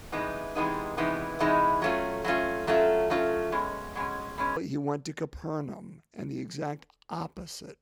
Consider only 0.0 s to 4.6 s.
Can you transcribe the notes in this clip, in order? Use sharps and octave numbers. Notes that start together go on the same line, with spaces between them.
C3 E3 G#3 B3 D#4
C3 E3 G#3 B3 D#4
C3 E3 G#3 B3 D#4
C3 E3 G#3 B3 D#4
F#3 A3 C#4 F4
F#3 A3 C#4 F4
F#3 A3 C#4 F4
F#3 A3 C#4 F4
B2 G#3 C#4
B2 G#3 C#4
B2 G#3 C#4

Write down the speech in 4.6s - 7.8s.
He went to Capernaum, and the exact opposite